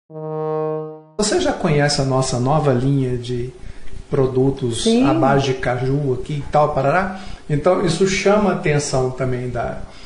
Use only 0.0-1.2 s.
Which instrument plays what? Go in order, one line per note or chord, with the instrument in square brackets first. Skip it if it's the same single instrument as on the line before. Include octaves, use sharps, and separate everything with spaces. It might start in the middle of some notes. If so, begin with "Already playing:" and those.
[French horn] D#3